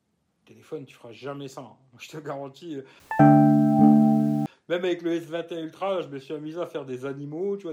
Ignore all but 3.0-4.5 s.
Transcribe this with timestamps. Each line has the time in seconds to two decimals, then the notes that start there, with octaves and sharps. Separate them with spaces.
3.11 A5
3.19 D3 A3 D4 E5 G5
3.79 D3 A3 D4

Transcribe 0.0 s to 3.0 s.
Téléphone, tu feras jamais ça. Hein. Je te garantis.